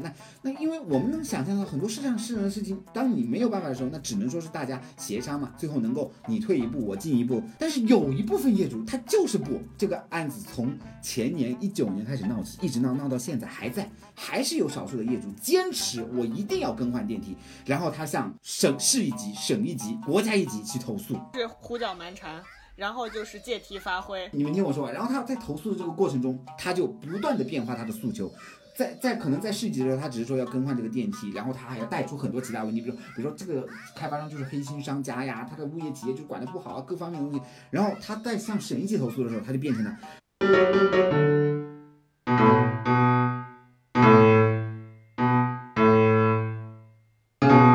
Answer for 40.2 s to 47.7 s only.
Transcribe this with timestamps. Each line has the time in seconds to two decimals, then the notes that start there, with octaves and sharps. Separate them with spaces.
40.41 G3
40.53 F#3
40.73 G3
40.93 F#3
41.11 D3
42.27 B2
42.38 A2
42.46 B2
42.85 B2
43.95 B2
44.02 A2
45.18 B2
45.76 A2
47.42 C#3
47.49 B2